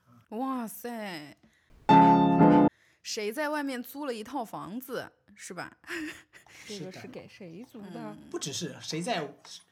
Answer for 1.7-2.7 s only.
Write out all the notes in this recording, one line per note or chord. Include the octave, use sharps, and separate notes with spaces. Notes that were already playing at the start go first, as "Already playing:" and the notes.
C#3 F3 G#3 A5
D3 F3 G#3 B3